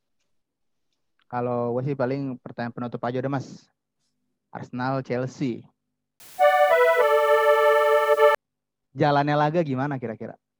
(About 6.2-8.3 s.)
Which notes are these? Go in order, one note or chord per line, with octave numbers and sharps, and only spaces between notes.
D5 F#5
B4 E5
A4 D5
A4 D5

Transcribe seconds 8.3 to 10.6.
jalannya laga gimana kira-kira?